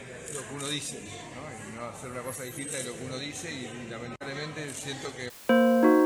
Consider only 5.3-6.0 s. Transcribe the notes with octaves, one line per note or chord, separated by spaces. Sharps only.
A#3 C5
D#4 F#4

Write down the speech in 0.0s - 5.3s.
lo que uno dice, ¿no? Y no hacer una cosa distinta de lo que uno dice y lamentablemente siento que